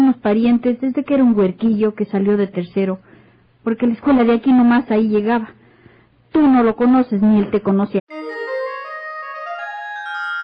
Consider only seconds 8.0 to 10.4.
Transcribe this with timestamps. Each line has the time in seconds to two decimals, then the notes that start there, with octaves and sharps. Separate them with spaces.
8.10 D#4 C7
8.22 A#4
8.29 G#4 A#6
8.35 A#4
8.47 C5 C7
8.66 C#5 C7
8.85 D#5
9.22 C#5
9.34 D#5
9.46 F5
9.59 G#5 G#6
9.77 G#6
9.96 G6
10.06 F6
10.15 D#6
10.24 F6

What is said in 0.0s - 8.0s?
unos parientes desde que era un huerquillo que salió de tercero, porque la escuela de aquí nomás ahí llegaba. Tú no lo conoces ni él te conoce